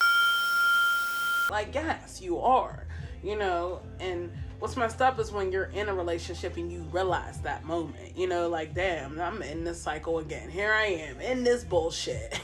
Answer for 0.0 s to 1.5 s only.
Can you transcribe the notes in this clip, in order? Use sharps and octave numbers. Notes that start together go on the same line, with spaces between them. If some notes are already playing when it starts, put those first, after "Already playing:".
F6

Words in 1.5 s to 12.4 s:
Like yes you are you know and what's messed up is when you're in a relationship and you realize that moment. You know, like, damn, I'm in this cycle again. Here I am in this bullshit.